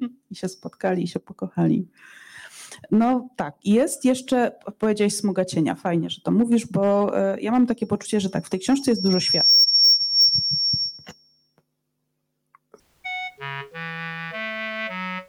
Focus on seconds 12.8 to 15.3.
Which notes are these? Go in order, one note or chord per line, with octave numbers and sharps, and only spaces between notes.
F#5
C#3
E3
A3
F#3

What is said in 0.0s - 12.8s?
I się spotkali, i się pokochali. No tak, jest jeszcze, powiedziałeś smuga cienia, fajnie, że to mówisz, bo e, ja mam takie poczucie, że tak, w tej książce jest dużo świat.